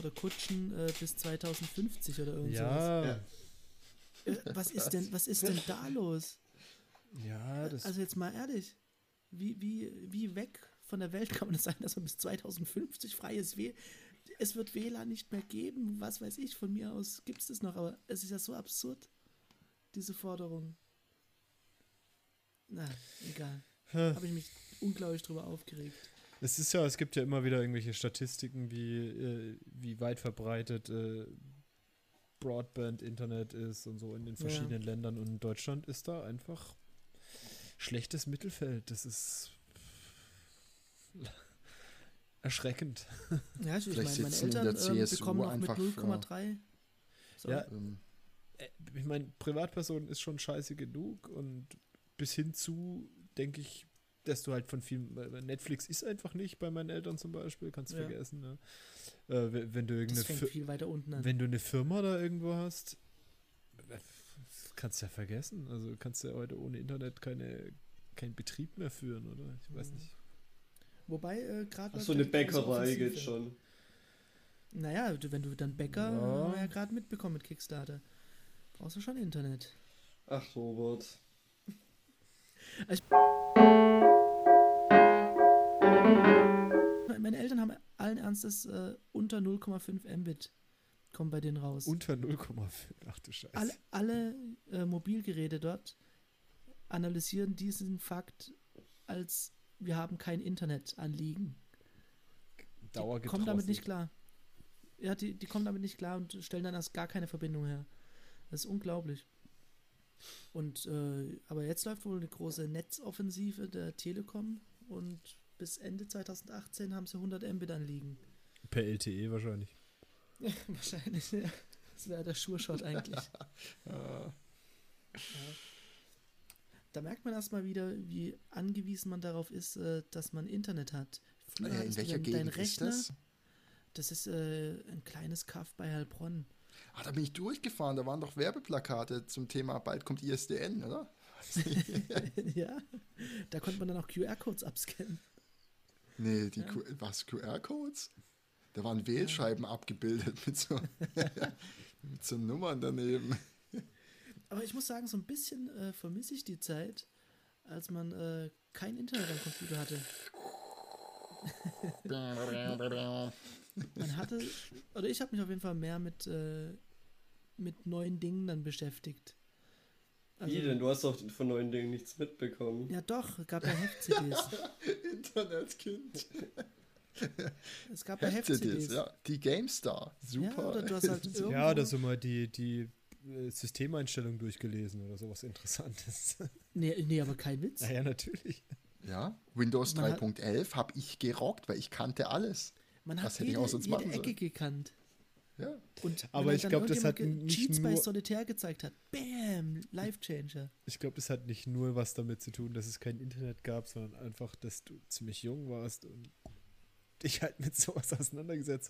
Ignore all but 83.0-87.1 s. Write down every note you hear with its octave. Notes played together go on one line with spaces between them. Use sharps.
G#4 C#5 F#5 A5 C#6
A3 G#4 C#5 F#5 A5 C#6
F4 G#4 C#5 F5
F4 G#4 C#5 F5
G#3 F4 G#4 C#5 F5
F4 G#4 C#5 F5
G3 E4 G#4 C#5
G3
A3
G3
G#3 E4 G#4 C#5
G3
E4 G#4 C#5